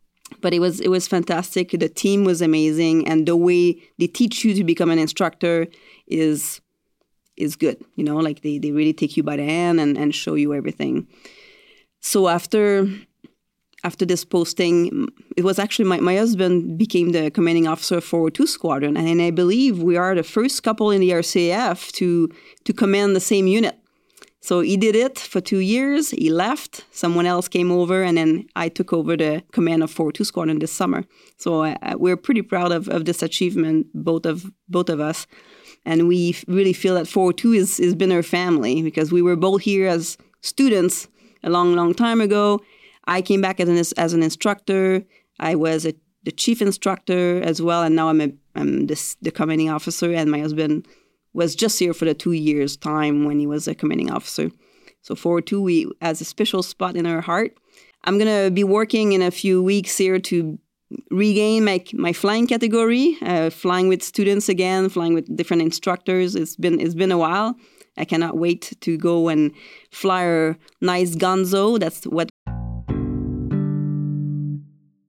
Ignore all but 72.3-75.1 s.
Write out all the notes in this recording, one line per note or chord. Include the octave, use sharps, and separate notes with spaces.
A#1
G1 C2 B2 D3
D3 G3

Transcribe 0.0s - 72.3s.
But it was it was fantastic. The team was amazing, and the way they teach you to become an instructor is is good. You know, like they, they really take you by the hand and, and show you everything. So after after this posting, it was actually my, my husband became the commanding officer for two squadron, and I believe we are the first couple in the RCAF to to command the same unit. So he did it for two years. He left. Someone else came over, and then I took over the command of 42 Squadron this summer. So uh, we're pretty proud of, of this achievement, both of both of us. And we really feel that 402 is has been our family because we were both here as students a long, long time ago. I came back as an, as an instructor. I was a, the chief instructor as well, and now I'm, a, I'm this, the commanding officer. And my husband was just here for the two years time when he was a commanding officer. So 402 we has a special spot in our heart. I'm gonna be working in a few weeks here to regain my, my flying category, uh, flying with students again, flying with different instructors. It's been it's been a while. I cannot wait to go and fly our nice Gonzo. That's what